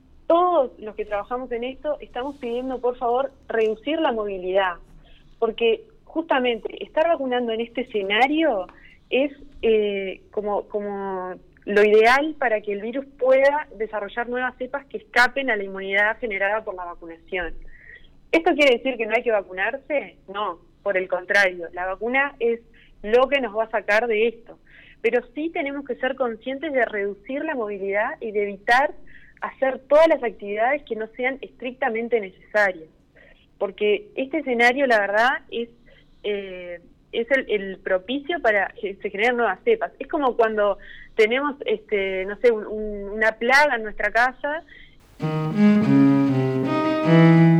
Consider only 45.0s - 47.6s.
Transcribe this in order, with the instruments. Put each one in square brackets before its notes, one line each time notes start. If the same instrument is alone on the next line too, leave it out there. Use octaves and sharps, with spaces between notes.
[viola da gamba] D#3
G#3
C#3
C3
D#4
E3